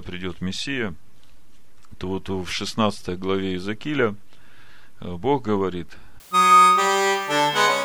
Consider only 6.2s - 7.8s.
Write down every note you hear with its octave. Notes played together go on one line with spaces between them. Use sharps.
F#3 D#6
G3 G4
D3 D4 A4
G#3 B3 F#5
C#4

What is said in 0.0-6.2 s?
придет Мессия, то вот в 16 главе Иезекииля э, Бог говорит,